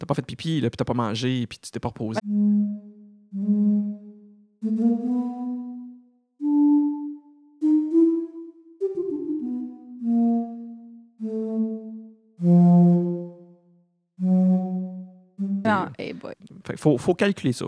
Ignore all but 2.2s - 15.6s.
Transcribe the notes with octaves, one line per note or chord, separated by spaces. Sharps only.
G#3
G3
G#3
A3
A3
A#3
B3
D4
D#4
E4
G4
F4
D4
D#4
B3
A#3
A3
F3
F#3
G3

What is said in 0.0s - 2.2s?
T'as pas fait pipi, là, puis t'as pas mangé, puis tu t'es pas reposé.